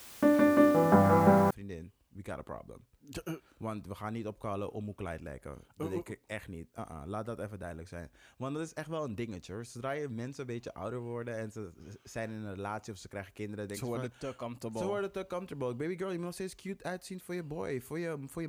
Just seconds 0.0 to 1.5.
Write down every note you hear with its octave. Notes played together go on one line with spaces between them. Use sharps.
D4
D4
D4
E3
G2
E3
G3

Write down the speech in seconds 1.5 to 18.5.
Vriendin, we got a problem. Want we gaan niet opkallen om hoe Clyde lijken. Dat denk ik echt niet. Uh-uh, laat dat even duidelijk zijn. Want dat is echt wel een dingetje. Zodra je mensen een beetje ouder worden en ze zijn in een relatie of ze krijgen kinderen, denk Ze van, worden te comfortable. ze worden te comfortable. Baby girl, je moet nog steeds cute uitzien voor je boy, voor je, voor je